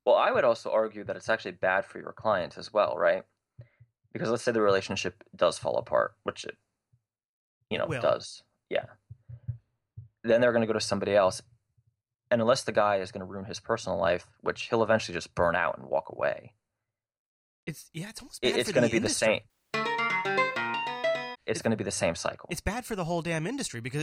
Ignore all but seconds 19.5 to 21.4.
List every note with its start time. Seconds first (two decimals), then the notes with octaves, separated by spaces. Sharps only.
19.74 A3
19.85 A#4
19.98 A#3
20.10 F#3
20.25 G3
20.37 C5
20.56 A#2
20.74 A#5
20.87 B3
21.04 E5
21.15 B3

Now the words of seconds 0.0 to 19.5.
Well, I would also argue that it's actually bad for your client as well, right? Because let's say the relationship does fall apart, which it, you know, Will. does. Yeah. Then they're going to go to somebody else. And unless the guy is going to ruin his personal life, which he'll eventually just burn out and walk away, It's yeah, it's almost bad it's going to be the same.